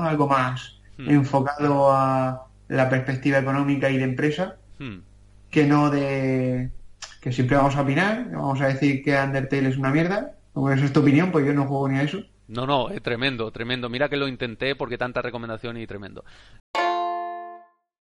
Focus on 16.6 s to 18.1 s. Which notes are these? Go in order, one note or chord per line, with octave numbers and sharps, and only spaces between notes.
A3 F4